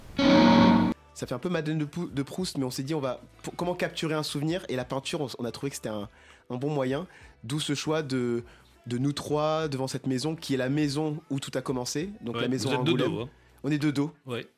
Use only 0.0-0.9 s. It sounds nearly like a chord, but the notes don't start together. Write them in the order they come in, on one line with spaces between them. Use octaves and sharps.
C#4 B3 D#4 F#3 A#3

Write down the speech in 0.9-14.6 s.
ça fait un peu Madeleine de, Proust, mais on s'est dit on va pour- comment capturer un souvenir et la peinture, on, on a trouvé que c'était un, un bon moyen. D'où ce choix de de nous trois devant cette maison qui est la maison où tout a commencé. Donc Ouais, la maison vous êtes de dos, hein. On est de dos. Ouais.